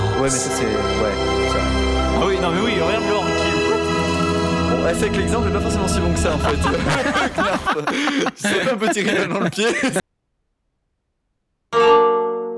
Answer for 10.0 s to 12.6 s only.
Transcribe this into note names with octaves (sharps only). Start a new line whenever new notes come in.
F#3 A#3 D4 A4 A#4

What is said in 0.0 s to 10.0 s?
Ouais, mais ça c'est ouais. ça. Ah oui, non, mais oui, regarde l'or qui. Bon, ouais, c'est que l'exemple est pas forcément si bon que ça en fait. C'est un peu tiré dans le pied.